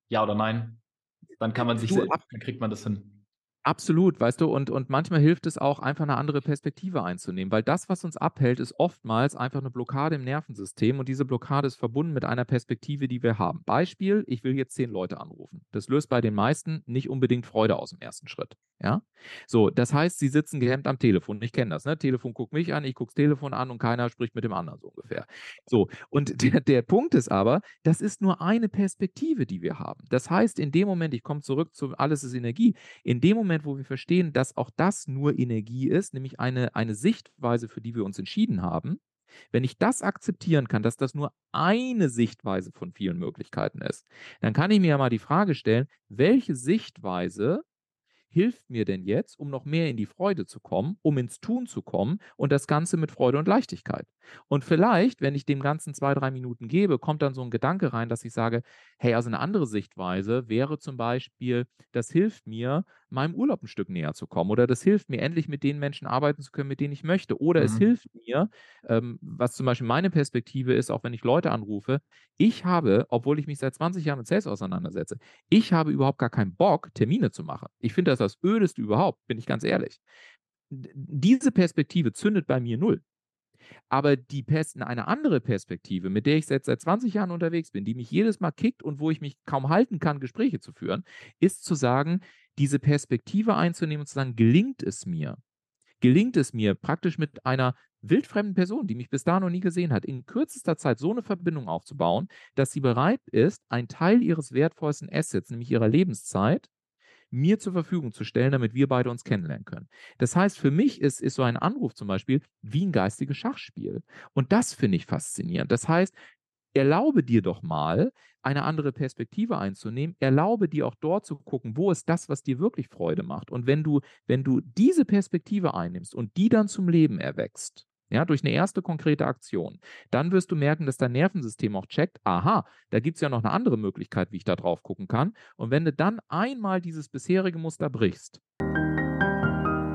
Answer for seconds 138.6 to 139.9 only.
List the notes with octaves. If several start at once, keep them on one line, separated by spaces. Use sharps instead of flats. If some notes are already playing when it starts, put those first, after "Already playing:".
Already playing: D#2 G3 C4 A#6
D#3 G6
C4 A#6
G3 G6
D#2 F6
D#3 D#6